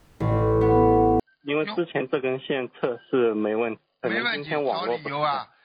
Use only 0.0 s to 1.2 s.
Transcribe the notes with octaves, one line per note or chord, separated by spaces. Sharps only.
A1
B3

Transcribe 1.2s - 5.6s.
因为之前这根线测试没问题，没问题，找理由啊！